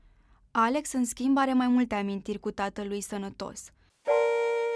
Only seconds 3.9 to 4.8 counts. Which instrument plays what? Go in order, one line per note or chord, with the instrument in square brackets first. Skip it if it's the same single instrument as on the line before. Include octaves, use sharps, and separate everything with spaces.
[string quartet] A#4 [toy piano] B4 D5 F#5 A5 C6